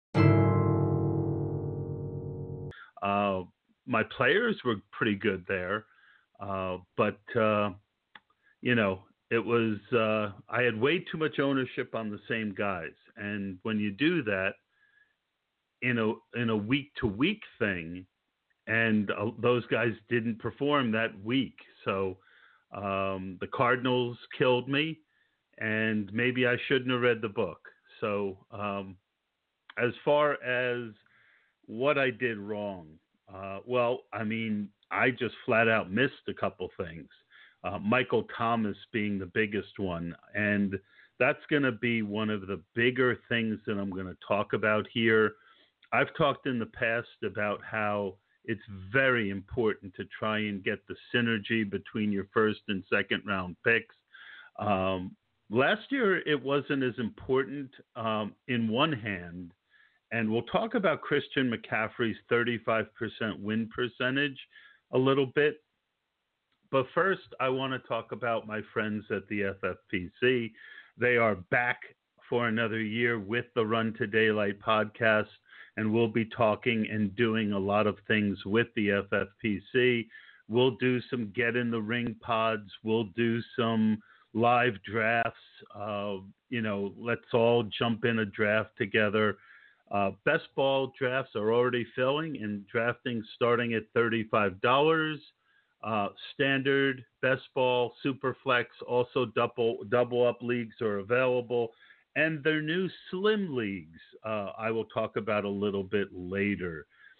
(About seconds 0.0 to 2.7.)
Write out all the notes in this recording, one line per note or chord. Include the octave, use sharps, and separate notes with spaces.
F#1 G#2 D3 E4 C6 E7